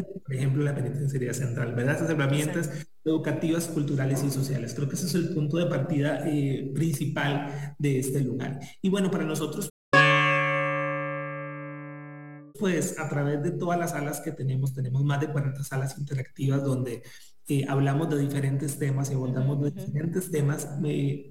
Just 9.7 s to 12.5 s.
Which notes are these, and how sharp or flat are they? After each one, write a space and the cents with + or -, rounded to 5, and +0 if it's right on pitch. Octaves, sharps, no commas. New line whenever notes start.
D3 +0 C#5 -10